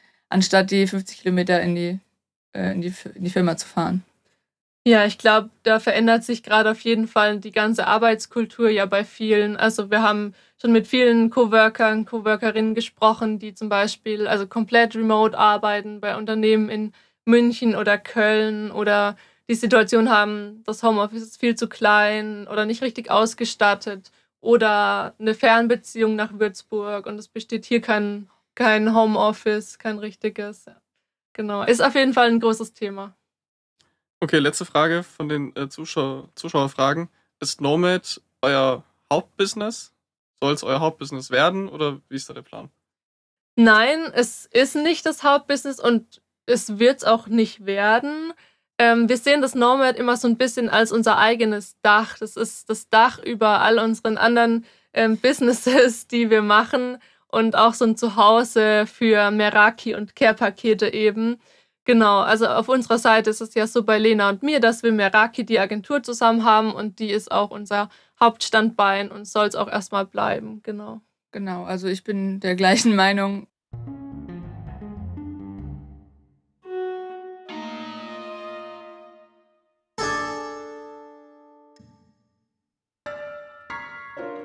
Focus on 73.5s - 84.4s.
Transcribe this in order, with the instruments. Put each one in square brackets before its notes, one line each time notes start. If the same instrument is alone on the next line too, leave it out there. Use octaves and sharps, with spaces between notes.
[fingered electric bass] A#2
C#4
D2
F3
G#1
C2
G#3
F2
D4
G2
C#2
[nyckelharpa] F#4
[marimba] A3 A#3 D#4 [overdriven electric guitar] F4 A#5 [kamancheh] D#5
[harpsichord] D4 G#4 A4
[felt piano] D5 E6 F6 A6
A#5 C#6 F6 G#6 B6 C7
D4 F4 A#4 C5 C#5